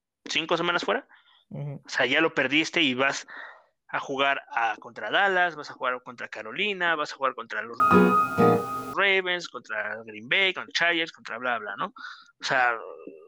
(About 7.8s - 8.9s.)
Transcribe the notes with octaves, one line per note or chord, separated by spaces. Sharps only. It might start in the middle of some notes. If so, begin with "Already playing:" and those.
Already playing: D#6 F6
F#3 B3 F4 G#4 B4 D#6
A#2 F3 G#3 B3 D#4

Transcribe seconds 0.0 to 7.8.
¿Cinco semanas fuera? O sea, ya lo perdiste y vas a jugar a, contra Dallas, vas a jugar contra Carolina, vas a jugar contra los